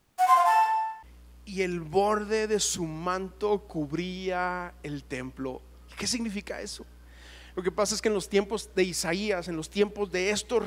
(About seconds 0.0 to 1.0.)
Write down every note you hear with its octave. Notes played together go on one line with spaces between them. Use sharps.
F#5
C6
F5
A5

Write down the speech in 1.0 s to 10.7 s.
y el borde de su manto cubría el templo. ¿Qué significa eso? Lo que pasa es que en los tiempos de Isaías, en los tiempos de estos